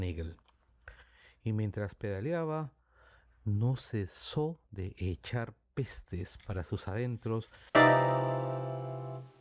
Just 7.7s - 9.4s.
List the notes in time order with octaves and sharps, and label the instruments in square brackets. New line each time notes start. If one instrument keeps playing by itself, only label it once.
[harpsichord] C3 E3 F3 [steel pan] D#4 D5 E5